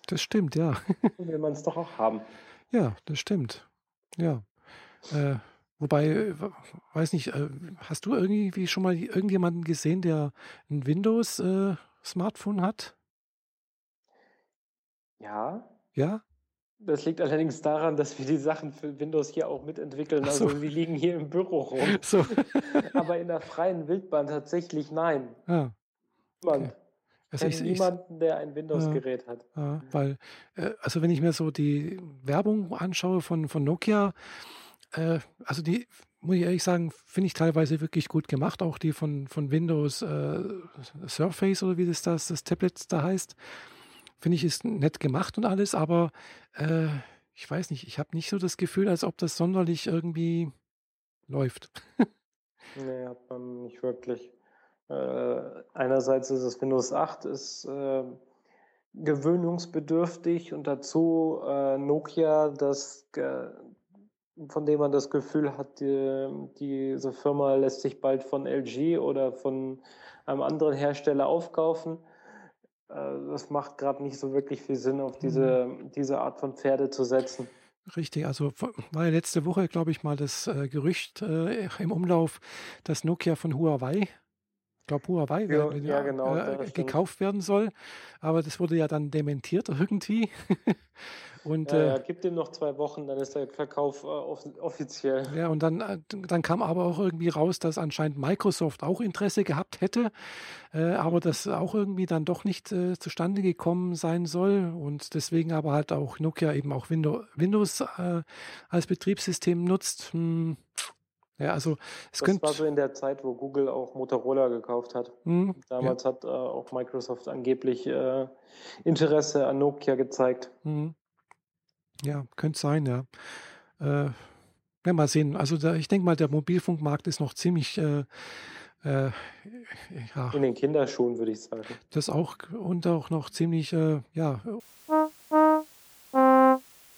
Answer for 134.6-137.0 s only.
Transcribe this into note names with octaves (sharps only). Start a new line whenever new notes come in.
D#4
D#4
C4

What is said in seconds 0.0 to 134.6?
Das stimmt, ja. will man es doch auch haben. Ja, das stimmt. Ja. Äh, wobei, weiß nicht, äh, hast du irgendwie schon mal irgendjemanden gesehen, der ein Windows-Smartphone äh, hat? Ja. Ja? Das liegt allerdings daran, dass wir die Sachen für Windows hier auch mitentwickeln. So. Also die liegen hier im Büro rum. So. Aber in der freien Wildbahn tatsächlich nein. Ah. Niemand. Okay. Also ich, niemanden, der ein Windows-Gerät ja, hat. Ja, weil, äh, also wenn ich mir so die Werbung anschaue von, von Nokia, äh, also die, muss ich ehrlich sagen, finde ich teilweise wirklich gut gemacht. Auch die von, von Windows äh, Surface oder wie das, das, das Tablet da heißt. Finde ich, ist nett gemacht und alles, aber äh, ich weiß nicht, ich habe nicht so das Gefühl, als ob das sonderlich irgendwie läuft. nee, hat man nicht wirklich. Äh, einerseits ist es Windows 8, ist äh, gewöhnungsbedürftig und dazu äh, Nokia, das, äh, von dem man das Gefühl hat, die, diese Firma lässt sich bald von LG oder von einem anderen Hersteller aufkaufen. Äh, das macht gerade nicht so wirklich viel Sinn, auf diese, mhm. diese Art von Pferde zu setzen. Richtig, also war ja letzte Woche, glaube ich, mal das äh, Gerücht äh, im Umlauf, dass Nokia von Huawei glaube Huawei ja, ja, genau, äh, gekauft werden soll. Aber das wurde ja dann dementiert irgendwie. und, ja, äh, ja, gibt ihm noch zwei Wochen, dann ist der Verkauf äh, offiziell. Ja, und dann, äh, dann kam aber auch irgendwie raus, dass anscheinend Microsoft auch Interesse gehabt hätte, äh, aber das auch irgendwie dann doch nicht äh, zustande gekommen sein soll. Und deswegen aber halt auch Nokia eben auch Windows, Windows äh, als Betriebssystem nutzt. Hm ja, also es das könnte. war so in der Zeit, wo Google auch Motorola gekauft hat. Mhm, Damals ja. hat äh, auch Microsoft angeblich äh, Interesse an Nokia gezeigt. Mhm. Ja, könnte sein, ja. Äh, ja, mal sehen. Also da, ich denke mal, der Mobilfunkmarkt ist noch ziemlich äh, äh, ja. In den Kinderschuhen, würde ich sagen. Das auch und auch noch ziemlich, äh, ja,